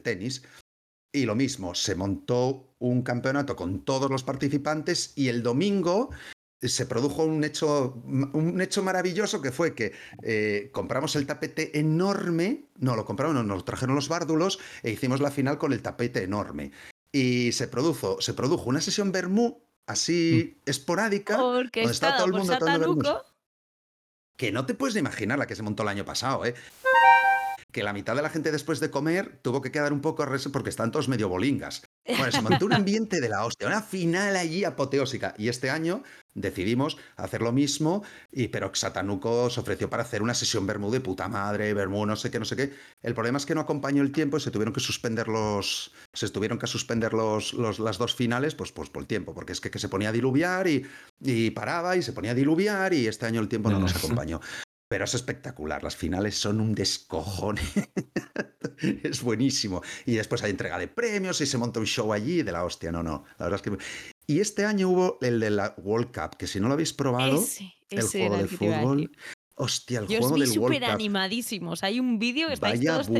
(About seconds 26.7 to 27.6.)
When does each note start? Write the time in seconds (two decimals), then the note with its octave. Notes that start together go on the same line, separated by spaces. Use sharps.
26.85 C5
26.94 A#5
27.04 G5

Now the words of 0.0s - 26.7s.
tenis, y lo mismo, se montó un campeonato con todos los participantes y el domingo se produjo un hecho, un hecho maravilloso que fue que eh, compramos el tapete enorme, no lo compramos, no, nos trajeron los bárdulos e hicimos la final con el tapete enorme. Y se produjo, se produjo una sesión Bermú así esporádica, Porque donde estaba está todo el mundo que no te puedes ni imaginar la que se montó el año pasado, ¿eh?